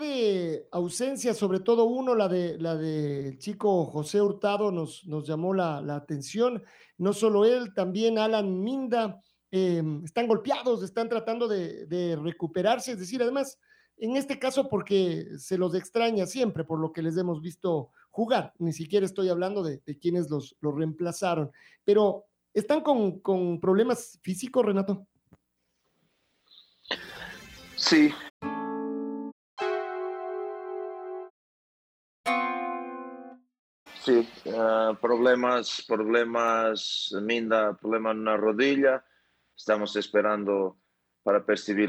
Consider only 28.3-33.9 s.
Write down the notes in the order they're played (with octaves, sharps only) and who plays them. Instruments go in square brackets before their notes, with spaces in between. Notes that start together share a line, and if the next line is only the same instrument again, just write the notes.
[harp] A3 C#4 D4 A4
[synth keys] F#4 G#4 E5 G5 C6
[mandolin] B3 C4 F4 C#6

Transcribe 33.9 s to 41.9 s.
sí. Uh, problemas, problemas, Minda, problema en una rodilla. Estamos esperando para percibir